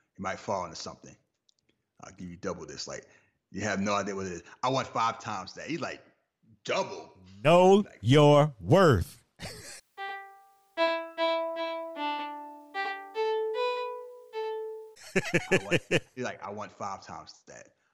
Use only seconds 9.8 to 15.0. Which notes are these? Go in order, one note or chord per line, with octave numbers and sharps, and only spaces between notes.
G4
E4
E4
E4
D4
G4
A4
B4
A4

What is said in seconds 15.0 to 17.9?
Want, he's like I want five times that,